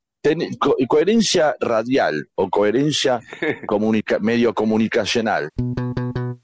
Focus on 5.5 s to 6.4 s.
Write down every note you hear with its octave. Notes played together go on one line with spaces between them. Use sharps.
B2
B2
B2
B2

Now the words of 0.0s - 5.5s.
ten- co- coherencia radial o coherencia comunica- medio comunicacional.